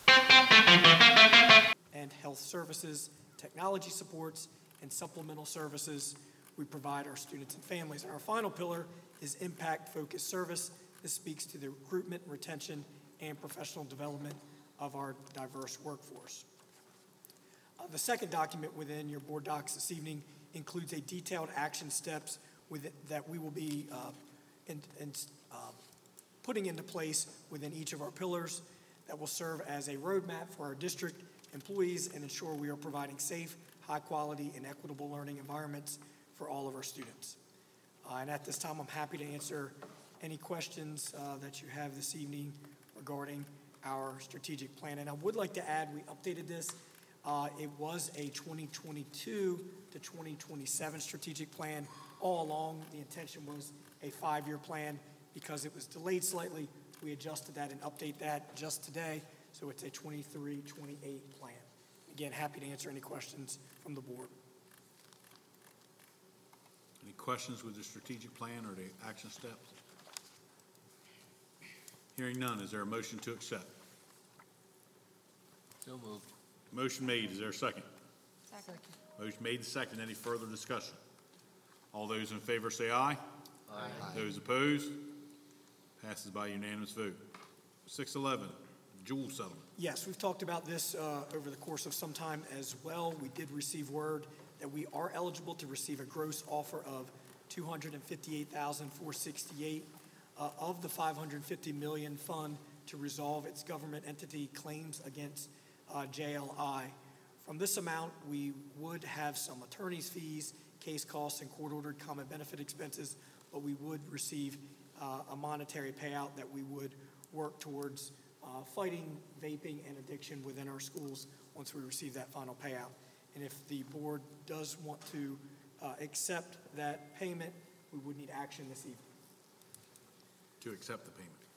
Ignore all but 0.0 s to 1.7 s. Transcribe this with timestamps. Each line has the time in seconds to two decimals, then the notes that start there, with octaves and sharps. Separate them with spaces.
0.09 C4
0.30 C4
0.52 A3
0.68 F3
0.85 E3
1.01 A#3
1.17 A3
1.33 A#3
1.50 A3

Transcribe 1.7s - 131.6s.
and health services, technology supports, and supplemental services we provide our students and families. Our final pillar is impact focused service. This speaks to the recruitment, and retention, and professional development of our diverse workforce. Uh, the second document within your board docs this evening includes a detailed action steps with it, that we will be uh, in, in, uh, putting into place within each of our pillars that will serve as a roadmap for our district employees and ensure we are providing safe, high quality, and equitable learning environments for all of our students. Uh, and at this time, I'm happy to answer any questions uh, that you have this evening regarding our strategic plan. And I would like to add, we updated this. Uh, it was a 2022 to 2027 strategic plan. All along, the intention was a five-year plan. Because it was delayed slightly, we adjusted that and update that just today. So it's a 23, 28 plan. Again, happy to answer any questions from the board. Any questions with the strategic plan or the action steps? Hearing none, is there a motion to accept? So moved. Motion made, is there a second? Second. Motion made and second, any further discussion? All those in favor say aye. Aye. Those opposed? Passes by unanimous vote. 611, Juul Settlement. Yes, we've talked about this uh, over the course of some time as well. We did receive word that we are eligible to receive a gross offer of 258,468 uh, of the 550 million fund to resolve its government entity claims against uh, JLI. From this amount, we would have some attorney's fees, case costs, and court-ordered common benefit expenses, but we would receive uh, a monetary payout that we would work towards uh, fighting vaping and addiction within our schools once we receive that final payout. And if the board does want to uh, accept that payment, we would need action this evening. To accept the payment.